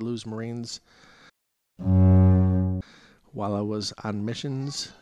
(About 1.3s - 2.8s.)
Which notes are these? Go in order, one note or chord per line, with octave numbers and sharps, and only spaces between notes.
F#2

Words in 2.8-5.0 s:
while I was on missions.